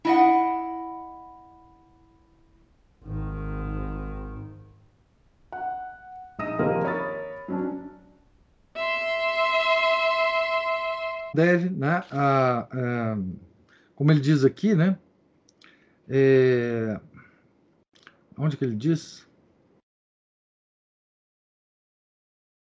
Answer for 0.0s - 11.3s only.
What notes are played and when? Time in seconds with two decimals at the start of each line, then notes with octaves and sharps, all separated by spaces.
0.05 E4 D#5 F#5
3.04 G#1 D#3
5.52 F#5
6.39 A#1 D#4 D#6 A#6 D#7
6.59 D#3 F3 A#3 C4 G4 A#4
6.83 A#4 C#5 B5 D#6 A6
7.48 F#3 C#4 D4
8.76 E5 C6